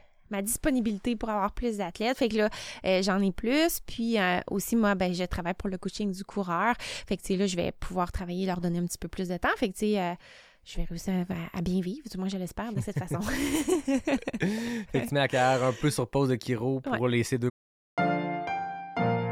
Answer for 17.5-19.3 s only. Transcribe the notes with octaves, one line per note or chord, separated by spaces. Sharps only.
D3 F3 D4 F5
G5
A#2 F3 A#3 F5